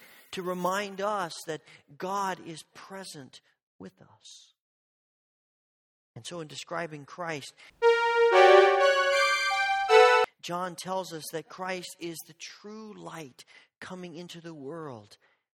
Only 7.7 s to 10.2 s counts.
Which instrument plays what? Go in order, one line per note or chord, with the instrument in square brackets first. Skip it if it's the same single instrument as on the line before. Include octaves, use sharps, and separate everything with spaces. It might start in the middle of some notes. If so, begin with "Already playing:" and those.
[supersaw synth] A#4
F#4 G4 C#5 D5 G5
C#5 F#6
D6 G6 C7 D7
G5
A4 B4 F#5 E6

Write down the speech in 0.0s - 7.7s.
to remind us that God is present with us. And so, in describing Christ,